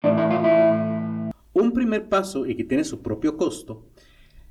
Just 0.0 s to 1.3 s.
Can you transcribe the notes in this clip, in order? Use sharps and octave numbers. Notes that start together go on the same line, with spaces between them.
A2 E3 D4
E4
F4
E4